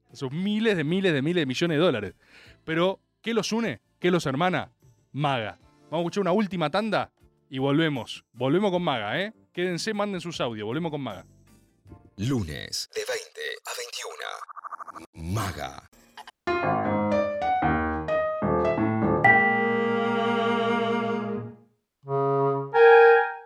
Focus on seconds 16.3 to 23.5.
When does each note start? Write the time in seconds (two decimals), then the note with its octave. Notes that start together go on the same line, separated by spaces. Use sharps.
16.47 F4
16.63 G#1
16.85 G#2
17.12 D5
17.42 F#5
17.62 D#2
18.08 D#5
18.42 D#1
18.65 E5
18.78 A2
19.02 D#1
19.24 A#2 G#3 A#3 G5 B6
22.06 C#3
22.74 A#4 G5 G#5